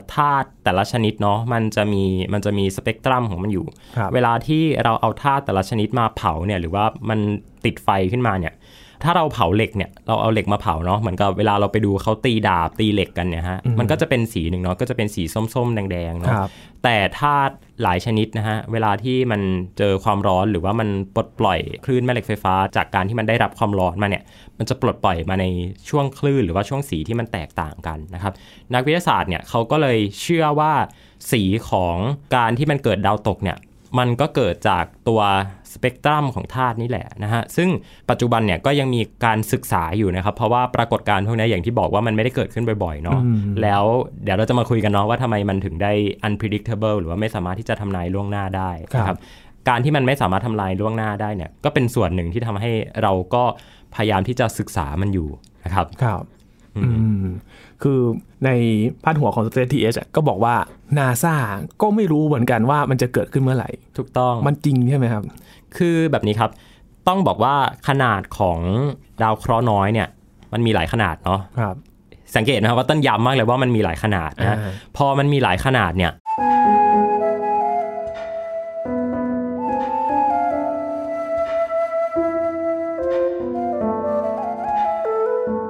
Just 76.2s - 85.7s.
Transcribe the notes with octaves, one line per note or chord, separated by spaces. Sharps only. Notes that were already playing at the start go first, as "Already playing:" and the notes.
A5
B3 G#5
G#3
G#3
E5
G#5
F5
E5
B3
B3
A5
C4 G#5
A5
D4 G#5
F5
D4 E5
E4
F4 C5
B3
F5
D5
A3 E5
D5
E5
G#5
F5
F5
G#5
E5
A4
B4
A3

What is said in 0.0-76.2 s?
ธาตุแต่ละชนิดเนาะมันจะมีมันจะมีสเปกตรัมของมันอยู่ครับเวลาที่เราเอาธาตุแต่ละชนิดมาเผาเนี่ยหรือว่ามันติดไฟขึ้นมาเนี่ยถ้าเราเผาเหล็กเนี่ยเราเอาเหล็กมาเผาเนาะเหมือนกับเวลาเราไปดูเขาตีดาบตีเหล็กกันเนี่ยฮะมันก็จะเป็นสีหนึ่งเนาะก็จะเป็นสีส้มๆ แดงๆเนาะครับแต่ธาตุหลายชนิดนะฮะเวลาที่มันเจอความร้อนหรือว่ามันปลดปล่อยคลื่นแม่เหล็กไฟฟ้า จากการที่มันได้รับความร้อนมาเนี่ยมันจะปลดปล่อยมาในช่วงคลื่นหรือว่าช่วงสีที่มันแตกต่างกันนะครับนักวิทยาศาสตร์เนี่ยเขาก็เลยเชื่อว่าสีของการที่มันเกิดดาวตกเนี่ยมันก็เกิดจากตัวสเปกตรัมของธาตุนี่แหละนะฮะ ซึ่งปัจจุบันเนี่ยก็ยังมีการศึกษาอยู่นะครับ เพราะว่าปรากฏการณ์พวกนี้อย่างที่บอกว่ามันไม่ได้เกิดขึ้นบ่อยๆเนาะอืมแล้วเดี๋ยวเราจะมาคุยกันเนาะว่าทำไมมันถึงได้ unpredictable หรือว่าไม่สามารถที่จะทำนายล่วงหน้าได้นะคครัรับบ การที่มันไม่สามารถทำลายล่วงหน้าได้เนี่ย ก็เป็นส่วนหนึ่งที่ทำให้เราก็พยายามที่จะศึกษามันอยู่นะครับ ครับอืมคือใน พาดหัวของ State TH อะก็บอกว่า นาซาก็ไม่รู้เหมือนกันว่ามันจะเกิดขึ้นเมื่อไหร่ ถูกต้องมันจริงใช่ไหมครับคือแบบนี้ครับต้องบอกว่าขนาดของดาวเคราะห์น้อยเนี่ยมันมีหลายขนาดเนาะครับสังเกตนะครับว่าต้นย้ำมากเลยว่ามันมีหลายขนาดนะอ่าพอมันมีหลายขนาดเนี่ย